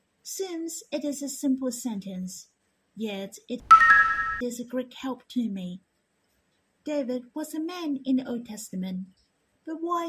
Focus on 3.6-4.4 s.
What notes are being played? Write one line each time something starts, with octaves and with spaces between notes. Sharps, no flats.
E6
A#6
G#6